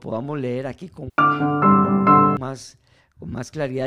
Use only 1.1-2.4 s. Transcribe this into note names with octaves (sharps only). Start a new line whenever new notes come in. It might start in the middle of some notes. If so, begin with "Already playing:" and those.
D3 D6 F6
D3
G3 C6 E6
G3
D3 C6 E6